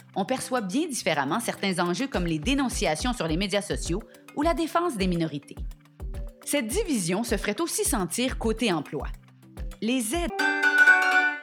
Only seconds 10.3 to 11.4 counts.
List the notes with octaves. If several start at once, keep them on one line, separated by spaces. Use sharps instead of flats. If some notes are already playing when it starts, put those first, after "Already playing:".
Already playing: G4
D4 G6
D4 F#6
F#6
F#4 G6
F6
D4 F#6